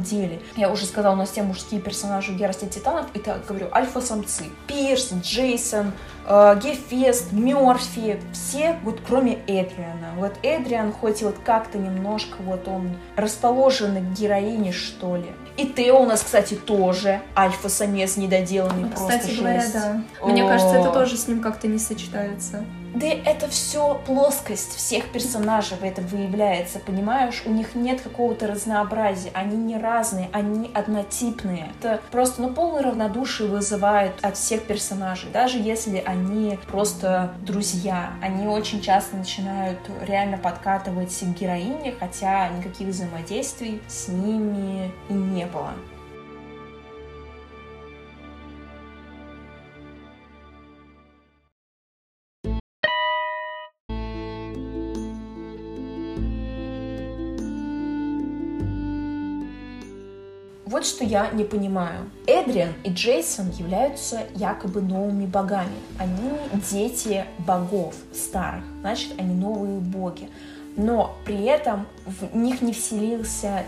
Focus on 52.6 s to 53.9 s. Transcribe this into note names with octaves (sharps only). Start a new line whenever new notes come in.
D#5 B5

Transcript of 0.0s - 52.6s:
деле. Я уже сказала, у нас все мужские персонажи в Ярости Титанов, и так говорю, альфа-самцы. Пирс, Джейсон, Гефест, Мерфи, все вот кроме Эдриана. Вот Эдриан хоть и вот как-то немножко вот он расположен к героине, что ли. И Тео у нас, кстати, тоже альфа-самец недоделанный, кстати просто говоря, жесть. да. Мне О. кажется, это тоже с ним как-то не сочетается. Да это все плоскость всех персонажей в этом выявляется, понимаешь? У них нет какого-то разнообразия, они не разные, они однотипные. Это просто, ну, полное равнодушие вызывает от всех персонажей, даже если они просто друзья. Они очень часто начинают реально подкатывать к героине, хотя никаких взаимодействий с ними и не было.